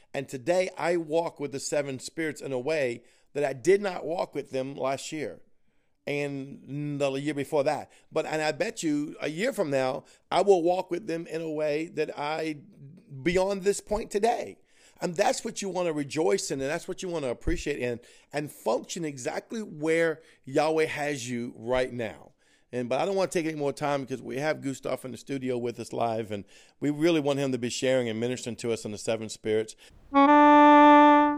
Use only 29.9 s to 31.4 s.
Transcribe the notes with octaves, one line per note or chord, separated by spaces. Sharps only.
C#4
D4